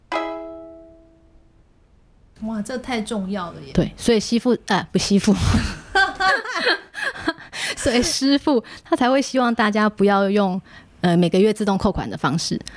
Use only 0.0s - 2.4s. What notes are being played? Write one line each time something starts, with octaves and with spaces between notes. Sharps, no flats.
E4 G#4 E5